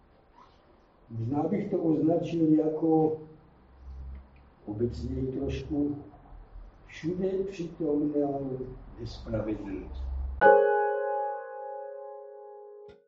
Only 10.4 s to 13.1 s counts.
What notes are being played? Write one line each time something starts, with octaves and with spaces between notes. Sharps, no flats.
G#4 A#4 C5 C#5 G#5 F#6